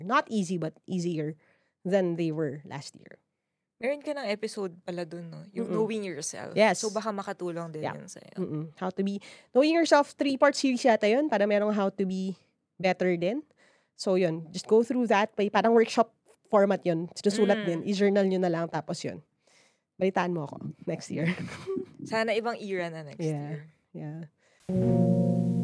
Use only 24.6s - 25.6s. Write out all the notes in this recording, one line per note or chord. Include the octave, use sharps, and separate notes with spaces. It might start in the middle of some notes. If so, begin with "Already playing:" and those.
F#3
B2
A#3
F3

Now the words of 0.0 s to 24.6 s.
Not easy, but easier than they were last year. Meron ka ng episode pala dun, no? Yung Mm-mm. knowing yourself. Yes. So, baka makatulong din yeah. yun sa'yo. Mm-mm. How to be, knowing yourself, three-part series yata yun, para merong how to be better din. So, yun. Just go through that. Parang workshop format yun. Sinusulat mm. din. I-journal nyo na lang, tapos yun. Balitaan mo ako next year. Sana ibang era na next yeah. year. Yeah.